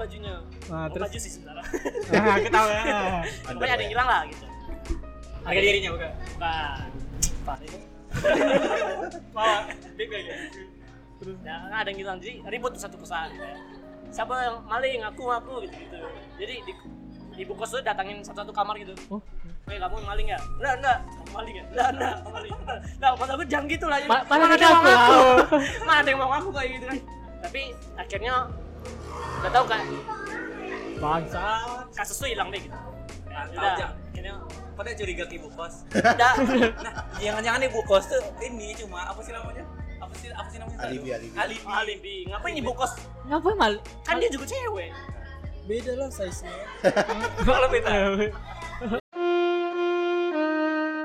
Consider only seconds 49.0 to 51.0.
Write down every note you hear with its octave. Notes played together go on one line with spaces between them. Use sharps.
F4
F4
D#4